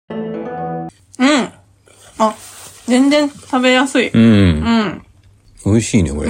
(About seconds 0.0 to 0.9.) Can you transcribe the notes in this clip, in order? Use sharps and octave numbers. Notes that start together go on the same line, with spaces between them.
E2 A3
E3
B3
E2